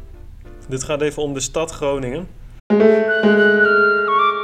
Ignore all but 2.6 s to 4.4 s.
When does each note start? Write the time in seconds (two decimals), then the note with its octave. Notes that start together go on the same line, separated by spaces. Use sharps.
2.70 G#3
2.80 A3
3.08 F#6
3.23 G#3
3.37 F#6
3.60 F#6
3.65 F6
4.08 C#6
4.19 D6